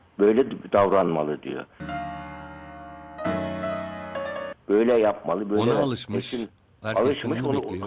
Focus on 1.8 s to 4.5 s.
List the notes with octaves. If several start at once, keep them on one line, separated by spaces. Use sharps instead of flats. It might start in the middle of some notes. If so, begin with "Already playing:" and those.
Already playing: D#2 D3 F#3
F5
D#5
F#2 D#3 F#3 A3 E5
E5
D#5
C#5
D5
C#5